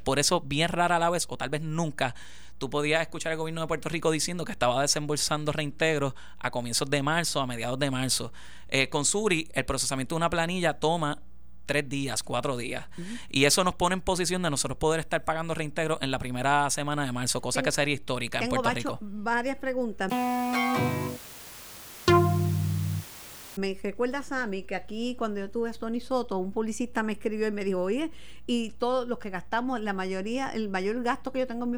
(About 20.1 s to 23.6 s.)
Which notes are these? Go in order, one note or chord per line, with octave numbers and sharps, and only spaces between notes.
B3
F5 G5 C#6
G1 B2 D#4 E4 C6
G2 D#3 F4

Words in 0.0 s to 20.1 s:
Por eso, bien rara a la vez, o tal vez nunca, tú podías escuchar al gobierno de Puerto Rico diciendo que estaba desembolsando reintegros a comienzos de marzo, a mediados de marzo. Eh, con Suri, el procesamiento de una planilla toma tres días, cuatro días. Y eso nos pone en posición de nosotros poder estar pagando reintegro en la primera semana de marzo, cosa que sería histórica en Puerto Rico. varias preguntas.